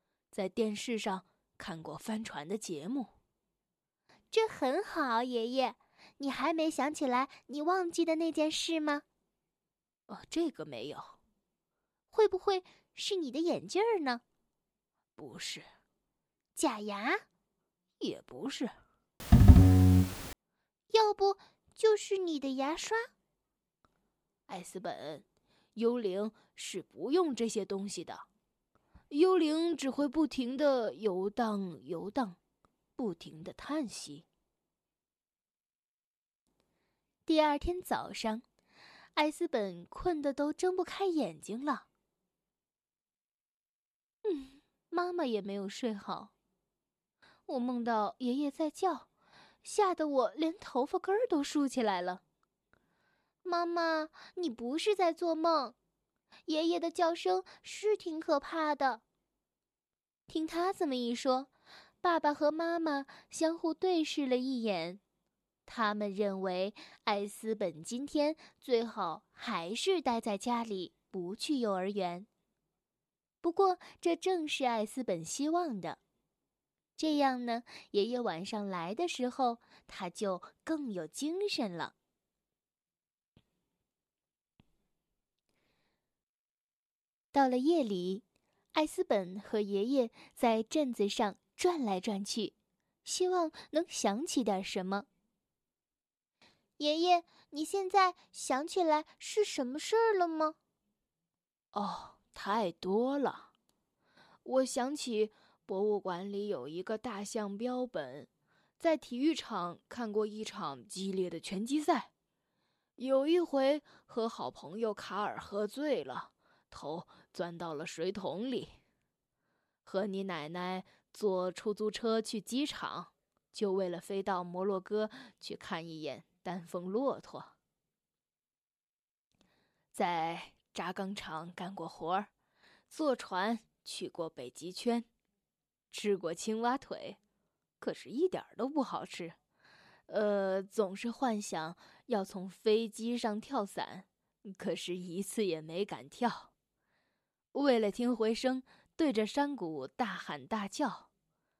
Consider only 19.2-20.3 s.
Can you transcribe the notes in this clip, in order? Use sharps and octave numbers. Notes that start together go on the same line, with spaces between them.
A#2
G2
E2
F#2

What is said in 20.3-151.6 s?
要不就是你的牙刷？艾斯本。幽灵是不用这些东西的，幽灵只会不停的游荡游荡，不停的叹息。第二天早上，艾斯本困得都睁不开眼睛了。嗯，妈妈也没有睡好。我梦到爷爷在叫，吓得我连头发根儿都竖起来了。妈妈，你不是在做梦，爷爷的叫声是挺可怕的。听他这么一说，爸爸和妈妈相互对视了一眼，他们认为艾斯本今天最好还是待在家里，不去幼儿园。不过，这正是艾斯本希望的，这样呢，爷爷晚上来的时候，他就更有精神了。到了夜里，艾斯本和爷爷在镇子上转来转去，希望能想起点什么。爷爷，你现在想起来是什么事儿了吗？哦，太多了。我想起博物馆里有一个大象标本，在体育场看过一场激烈的拳击赛。有一回和好朋友卡尔喝醉了，头钻到了水桶里。和你奶奶坐出租车去机场，就为了飞到摩洛哥去看一眼丹凤骆驼。在轧钢厂干过活儿，坐船去过北极圈，吃过青蛙腿，可是一点都不好吃。呃，总是幻想要从飞机上跳伞，可是一次也没敢跳。为了听回声，对着山谷大喊大叫，